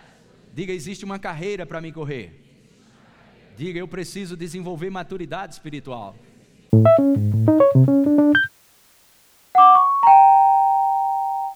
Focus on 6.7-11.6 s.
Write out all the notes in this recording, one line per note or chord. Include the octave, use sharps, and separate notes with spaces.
A2
E5
C#4
G#2
A2
D#4
C#5
C3
C#4
D4
D4
G6
F#5 D6
C#6
G5 A#5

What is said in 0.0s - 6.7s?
Diga, existe uma carreira para me correr. Diga, eu preciso desenvolver maturidade espiritual.